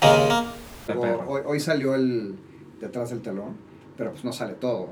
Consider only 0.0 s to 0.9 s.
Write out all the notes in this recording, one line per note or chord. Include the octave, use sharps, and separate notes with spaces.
D#2 C#3 G#3 A#3
A#3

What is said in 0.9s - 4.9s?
luego... Hoy, hoy salió el detrás del telón, pero pues no sale todo.